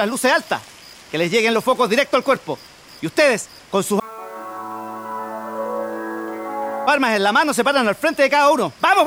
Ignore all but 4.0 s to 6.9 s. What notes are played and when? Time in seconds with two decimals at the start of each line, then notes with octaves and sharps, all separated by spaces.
4.01 A3 C#6
4.18 F#3
4.36 A2
4.53 A2
4.70 A3
4.88 F#3
5.05 A2 B5
5.19 A2 A5
5.31 E5
5.40 A3 D5
5.55 F#3 C#5
5.65 B4
5.74 A2 C#5
5.92 A2
6.10 A3
6.28 F#3
6.45 C#4
6.62 C#3 G5